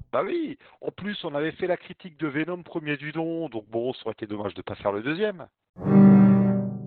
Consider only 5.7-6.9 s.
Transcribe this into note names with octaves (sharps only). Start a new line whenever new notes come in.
F#2 B2 D3 D#3 G3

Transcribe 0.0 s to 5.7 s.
Bah oui. En plus, on avait fait la critique de Venom premier du don, donc bon, ça aurait été dommage de pas faire le deuxième.